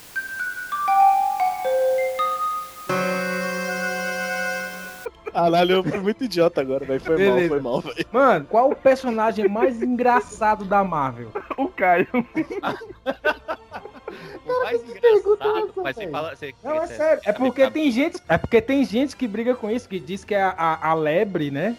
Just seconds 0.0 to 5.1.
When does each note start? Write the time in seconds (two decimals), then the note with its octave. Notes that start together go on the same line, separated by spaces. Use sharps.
0.16 G6
0.40 F#6
0.72 D6
0.88 G5
1.00 G#5
1.40 F#5
1.65 C5
1.98 C7
2.19 D#6
2.89 F#3 F#4 C5
3.69 F#5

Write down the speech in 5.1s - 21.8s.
Caralho, eu fui muito idiota agora, velho. Foi mal, Beleza. foi mal, velho. Mano, qual o personagem mais engraçado da Marvel? O Caio. O mais engraçado, mas você fala. Você, Não, é sério. É porque tem gente, é porque tem gente que briga com isso, que diz que é a, a, a lebre, né?